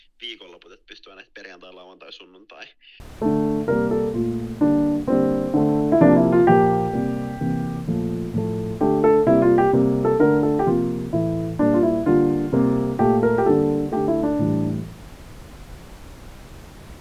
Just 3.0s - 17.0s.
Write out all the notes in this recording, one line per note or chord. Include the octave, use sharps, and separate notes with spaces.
D3 A3
C3 G3 A#3 A#4
A4
A#2 A3 F4
D3 G3 A#3 D4
D3 G3 A#3 C4
D3 A3
E4
C3 F3 A#3 D4
E4
F4
A#2 F3 A#3 G4
C3 G3 A#3
C3 E3 A#3
A#2 F3 A3
A2 F3 A3
D3 A3 G4
A4
C3 G3 A#3 E4
F4
G4
C3 G3 A#3
A4
D3 A3 A#4
A4
G4
C3 F3 A#3 F4
A2 E3 A3 E4
A#2 G3 A#3 D4
F4
E4
D3 G3 A#3 F4
C3 G3 A#3
A#2 A3 G4
A#4
G4
D3 G3 A#3 A4
D3 A3 G4
E4
D4
A2 E3 G3